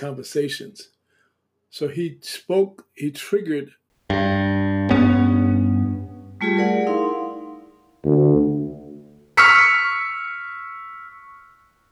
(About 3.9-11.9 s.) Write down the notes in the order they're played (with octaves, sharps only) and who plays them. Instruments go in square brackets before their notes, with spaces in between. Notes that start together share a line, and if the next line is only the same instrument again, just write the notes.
[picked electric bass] G2
G2 B3 C#4
[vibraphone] G3 A3 F4 G4 G#4
G#4 A#4 D5 F#5
D#4 E4 F5 C6
[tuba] D2
[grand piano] C#6 E6 F6 B6 C#7